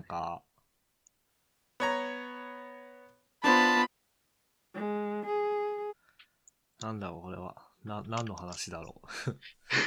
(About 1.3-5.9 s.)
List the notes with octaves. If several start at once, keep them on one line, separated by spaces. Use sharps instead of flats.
B3 C#5 A#5
B3 D4 F4 C5 A5 B5
G#3
G#4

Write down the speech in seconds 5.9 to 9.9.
なんだろう、これは。な、何の話だろう。